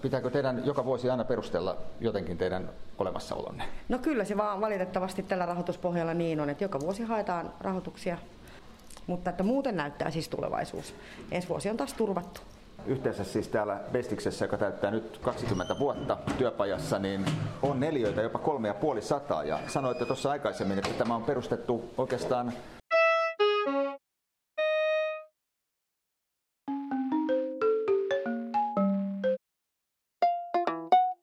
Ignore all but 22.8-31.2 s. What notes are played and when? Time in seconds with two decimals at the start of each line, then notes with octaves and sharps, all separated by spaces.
22.91 E5
23.39 G#4
23.65 C#4
24.58 D#5
26.68 C#4
26.91 C4
27.12 D#4
27.29 C5
27.62 A4
27.88 G4
28.11 C#5
28.26 A#3
28.54 G#5
28.77 G3
29.24 C5
30.22 F5
30.54 F4
30.67 E3
30.92 F#5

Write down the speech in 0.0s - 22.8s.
Pitääkö teidän joka vuosi aina perustella jotenkin teidän olemassaolonne? No kyllä se vaan valitettavasti tällä rahoituspohjalla niin on, että joka vuosi haetaan rahoituksia, mutta että muuten näyttää siis tulevaisuus. Ensi vuosi on taas turvattu. Yhteensä siis täällä Bestiksessä, joka täyttää nyt 20 vuotta työpajassa, niin on neljöitä jopa kolme ja puoli sataa. Ja sanoitte tuossa aikaisemmin, että tämä on perustettu oikeastaan